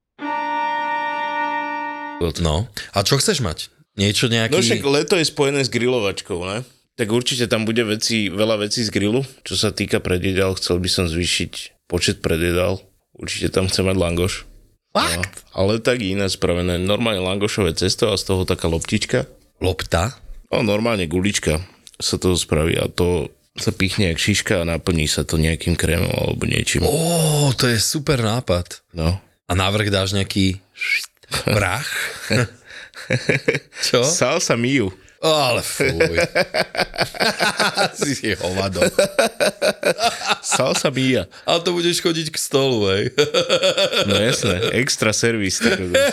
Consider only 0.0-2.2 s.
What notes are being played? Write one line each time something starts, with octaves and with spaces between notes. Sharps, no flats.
D4 A#5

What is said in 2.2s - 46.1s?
No, a čo chceš mať? Niečo nejaký... No však leto je spojené s grilovačkou, ne? Tak určite tam bude veci, veľa vecí z grilu. Čo sa týka predjedal, chcel by som zvýšiť počet predjedal. Určite tam chcem mať langoš. No, ale tak iné spravené. Normálne langošové cesto a z toho taká loptička. Lopta? No normálne gulička sa toho spraví a to sa pichne jak šiška a naplní sa to nejakým krémom alebo niečím. Ó, to je super nápad. No. A návrh dáš nejaký prach? Čo? Salsa miu. Ale fuj. si hovado. Salsa mia. Ale to budeš chodiť k stolu, hej. No jasné, extra servis.